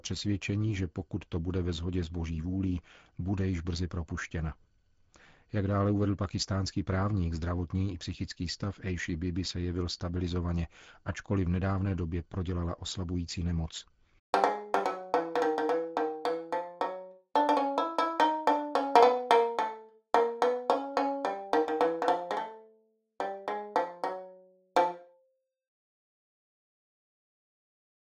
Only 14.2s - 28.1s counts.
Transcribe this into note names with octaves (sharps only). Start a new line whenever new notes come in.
G3
G#3
G3
F#3
E3
E3
D#3
D#3
E3
D#3
E3
F3
F#3
D4
D4
C#4
E4
E4
D#4
D4
C#4
A#3
B3
A#3
A3
A#3
B3
C#4
C#4
G3
D#3
D#3
E3
E3
F3
G#3
A3
G3
G#3
F3
F#3
F3